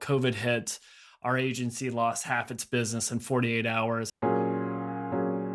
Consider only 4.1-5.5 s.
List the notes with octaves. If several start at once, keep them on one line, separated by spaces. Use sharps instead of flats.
A#2 F#3 C#4 G#4
A#2 F#3 C#4 G#4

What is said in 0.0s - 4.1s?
COVID hit our agency lost half its business in 48 hours.